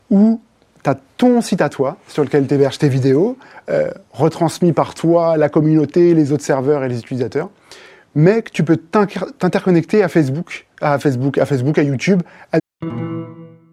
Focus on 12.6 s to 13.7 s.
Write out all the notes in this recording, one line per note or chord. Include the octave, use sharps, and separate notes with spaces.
E3
A#2
E3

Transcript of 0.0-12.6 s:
où tu as ton site à toi sur lequel tu héberges tes vidéos, euh, retransmis par toi, la communauté, les autres serveurs et les utilisateurs, mais que tu peux t'inter- t'interconnecter à Facebook, à Facebook, à Facebook, à YouTube, à